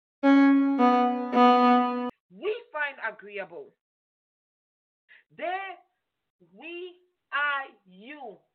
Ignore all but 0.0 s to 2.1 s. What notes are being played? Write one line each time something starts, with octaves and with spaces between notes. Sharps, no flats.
C#4
B3
B3